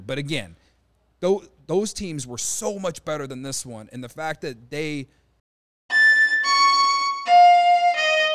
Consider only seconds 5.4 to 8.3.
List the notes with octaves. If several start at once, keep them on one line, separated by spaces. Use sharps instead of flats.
A6
C#6
F5
D#5